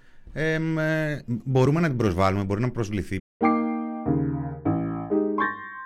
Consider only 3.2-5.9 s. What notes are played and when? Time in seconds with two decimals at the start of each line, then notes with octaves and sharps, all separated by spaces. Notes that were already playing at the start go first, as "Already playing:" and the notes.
3.41 A#3 D#4 G5 D6 C7
4.06 D#2 C#3
4.65 A1
5.10 G#3 D#4 G4
5.38 C6 C#6 G6 A6 A#6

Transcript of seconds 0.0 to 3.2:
ε, με- μπορούμε να την προσβάλλουμε, μπορεί να προσβληθεί.